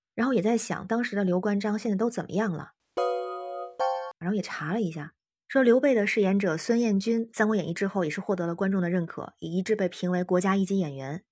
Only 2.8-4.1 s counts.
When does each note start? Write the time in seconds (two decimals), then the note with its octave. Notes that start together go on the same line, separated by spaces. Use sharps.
2.97 F#4 B4 C#5 F5 D#6
3.80 C5 F5 G5 A5 C#6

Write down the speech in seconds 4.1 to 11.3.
然后也查了一下，说刘备的饰演者孙彦军，《三国演义》之后也是获得了观众的认可，也一直被评为国家一级演员。